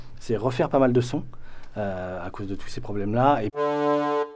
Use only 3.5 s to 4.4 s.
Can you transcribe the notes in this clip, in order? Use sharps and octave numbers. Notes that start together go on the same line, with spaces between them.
D3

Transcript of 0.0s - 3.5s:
c'est refaire pas mal de sons. Euh, à cause de tous ces problèmes-là, et